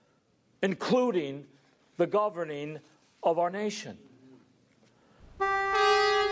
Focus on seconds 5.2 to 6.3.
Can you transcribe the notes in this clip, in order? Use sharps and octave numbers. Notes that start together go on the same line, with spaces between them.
G4
G#4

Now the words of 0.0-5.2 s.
including the governing of our nation.